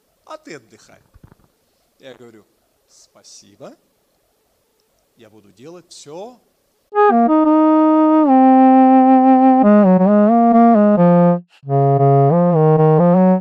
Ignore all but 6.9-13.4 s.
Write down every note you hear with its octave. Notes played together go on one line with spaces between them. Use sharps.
G#4
A#3
D#4
D#4
C4
G#3
F#3
F#3
G#3
A#3
A#3
G#3
F3
C#3
C#3
F3
D#3
D#3
F3
F#3